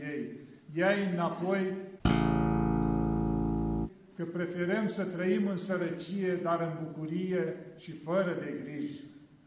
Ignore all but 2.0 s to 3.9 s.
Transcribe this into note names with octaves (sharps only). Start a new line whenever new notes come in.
A1 C#3